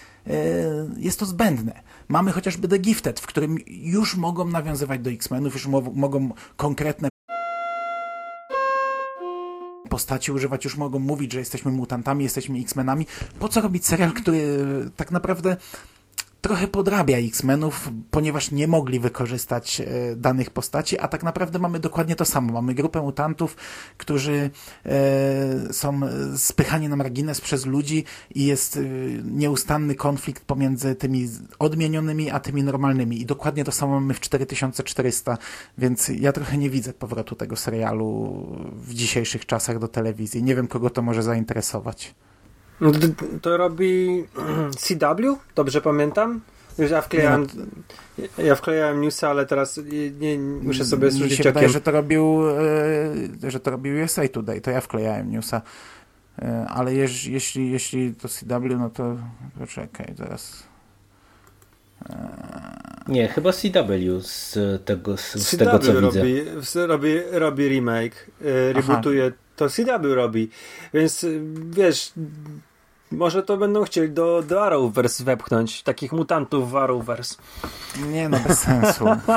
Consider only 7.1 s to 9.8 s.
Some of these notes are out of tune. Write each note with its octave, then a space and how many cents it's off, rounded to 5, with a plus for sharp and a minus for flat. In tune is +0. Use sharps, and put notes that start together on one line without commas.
F5 -30
C5 +40
F4 +25